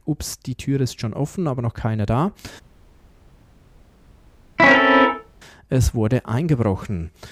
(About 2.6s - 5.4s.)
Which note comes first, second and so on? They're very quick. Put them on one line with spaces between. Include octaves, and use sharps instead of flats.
E4 C#4 C4 A#4 A4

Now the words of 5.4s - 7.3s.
es wurde eingebrochen.